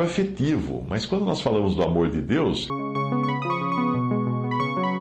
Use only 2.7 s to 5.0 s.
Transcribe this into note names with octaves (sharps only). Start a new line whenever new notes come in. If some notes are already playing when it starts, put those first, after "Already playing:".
Already playing: C#3 C#6
G#3
C#3 C#6
B3
C#6
C#3 B5
F3 D#6
C#6
C#3
C#6
B3
B2
G#3
B2
B3
B5
C#3 C#6
F#3
B5